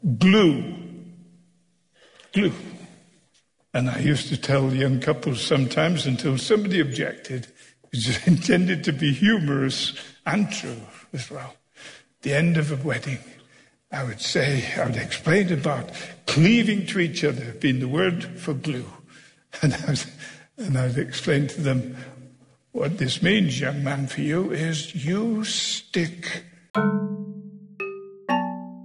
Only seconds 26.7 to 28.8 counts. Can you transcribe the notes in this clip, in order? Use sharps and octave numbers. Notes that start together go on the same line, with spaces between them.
D3 G3 G#3 C6
G4
F#3 B3 G#5 A5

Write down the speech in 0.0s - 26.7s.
glue. Glue. And I used to tell young couples sometimes until somebody objected, it was intended to be humorous and true as well. The end of a wedding, I would say, I would explain about cleaving to each other being the word for glue. And I was, and I'd explain to them what this means, young man, for you is you stick